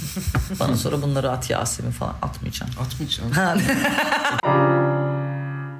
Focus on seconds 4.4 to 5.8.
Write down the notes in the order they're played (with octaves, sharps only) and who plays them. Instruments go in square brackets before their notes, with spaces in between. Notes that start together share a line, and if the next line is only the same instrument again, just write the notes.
[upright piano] C#3 F3 D4 G4 A#5 B5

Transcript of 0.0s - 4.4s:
Bana sonra bunları at Yasemin falan atmayacağım. atmayacağım. Ha.